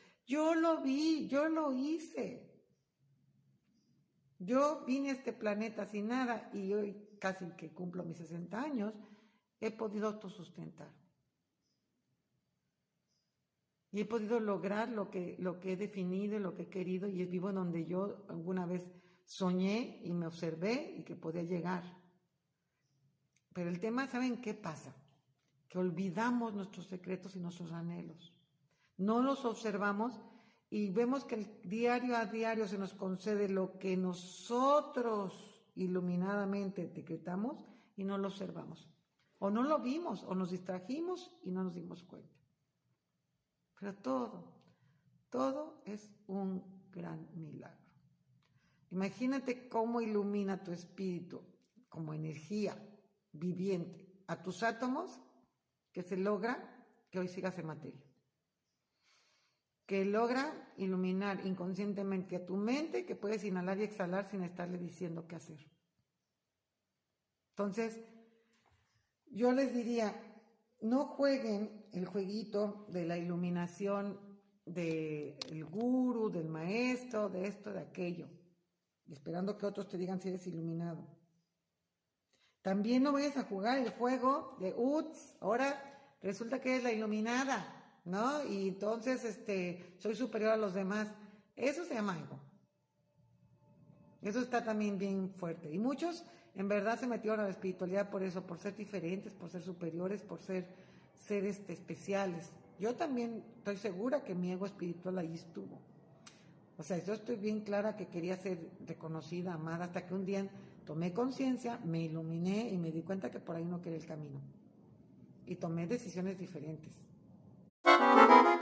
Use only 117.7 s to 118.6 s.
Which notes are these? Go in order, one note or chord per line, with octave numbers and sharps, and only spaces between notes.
D4 F4 C5 E5 F#5 C#6
B3 C#4 G4
A#3 C4 C#4 G4 A4
B3 C4 E4 G#4 A#4
F4 G#4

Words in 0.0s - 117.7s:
Yo lo vi, yo lo hice. Yo vine a este planeta sin nada y hoy casi que cumplo mis 60 años, he podido autosustentar. Y he podido lograr lo que, lo que he definido, lo que he querido y vivo en donde yo alguna vez soñé y me observé y que podía llegar. Pero el tema, ¿saben qué pasa? Que olvidamos nuestros secretos y nuestros anhelos. No los observamos y vemos que el diario a diario se nos concede lo que nosotros iluminadamente decretamos y no lo observamos. O no lo vimos, o nos distrajimos y no nos dimos cuenta. Pero todo, todo es un gran milagro. Imagínate cómo ilumina tu espíritu como energía viviente a tus átomos que se logra que hoy sigas en materia. Que logra iluminar inconscientemente a tu mente que puedes inhalar y exhalar sin estarle diciendo qué hacer. Entonces, yo les diría, no jueguen el jueguito de la iluminación del guru, del maestro, de esto, de aquello, esperando que otros te digan si eres iluminado. También no vayas a jugar el juego de, uts, ahora resulta que eres la iluminada, ¿no? Y entonces, este, soy superior a los demás. Eso se llama ego. Eso está también bien fuerte. Y muchos en verdad se metieron a la espiritualidad por eso, por ser diferentes, por ser superiores, por ser seres este, especiales. Yo también estoy segura que mi ego espiritual ahí estuvo. O sea, yo estoy bien clara que quería ser reconocida, amada, hasta que un día tomé conciencia, me iluminé y me di cuenta que por ahí no quería el camino. Y tomé decisiones diferentes.